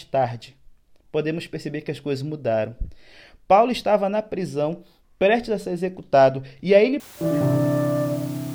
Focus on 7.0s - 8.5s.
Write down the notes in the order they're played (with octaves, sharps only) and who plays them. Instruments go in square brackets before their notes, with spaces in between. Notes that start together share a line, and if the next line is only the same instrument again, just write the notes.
[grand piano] E3 [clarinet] D5
[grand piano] D3
C3
D3